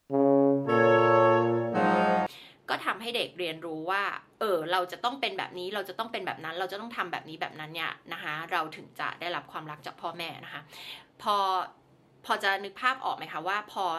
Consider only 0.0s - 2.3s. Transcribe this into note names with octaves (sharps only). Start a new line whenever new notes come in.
C#3
A#2 A4 C#5
G#2 F3 F#3 D#4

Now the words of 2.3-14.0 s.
ก็ทำให้เด็กเรียนรู้ว่าเออ เราจะต้องเป็นแบบนี้ เราจะต้องเป็นแบบนั้น เราจะต้องทำแบบนี้แบบนั้นเนี่ยนะคะ เราถึงจะได้รับความรักจากพ่อแม่นะคะพอพอจะนึกภาพออกไหมคะว่าพอ